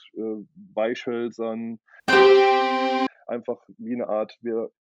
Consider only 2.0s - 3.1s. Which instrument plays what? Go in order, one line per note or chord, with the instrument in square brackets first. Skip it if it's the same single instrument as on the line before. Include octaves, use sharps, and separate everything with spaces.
[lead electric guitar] C4 [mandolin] G4 C5 G5